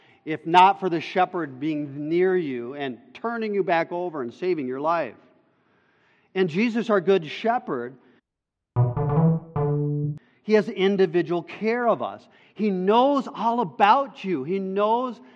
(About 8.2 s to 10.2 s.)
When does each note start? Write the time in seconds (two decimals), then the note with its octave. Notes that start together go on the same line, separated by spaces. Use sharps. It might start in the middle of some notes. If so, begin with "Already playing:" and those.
8.76 B2
8.97 D3
9.09 D3
9.16 E3
9.56 D3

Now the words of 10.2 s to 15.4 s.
he has individual care of us. He knows all about you. He knows